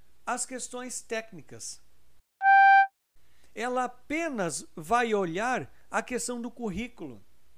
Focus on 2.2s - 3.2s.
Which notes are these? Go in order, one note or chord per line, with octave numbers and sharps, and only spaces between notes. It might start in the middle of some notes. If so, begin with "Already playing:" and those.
G5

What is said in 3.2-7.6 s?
Ela apenas vai olhar a questão do currículo.